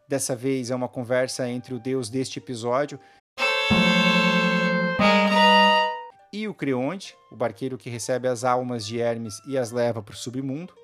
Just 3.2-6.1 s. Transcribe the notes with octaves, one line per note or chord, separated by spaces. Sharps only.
A4 C5 C#5
F3 F#3 A3 C5
G3 G#3 A#4 D#5
B4 D#5 A#5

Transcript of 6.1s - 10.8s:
e o Creonte, o barqueiro que recebe as almas de Hermes e as leva para o submundo.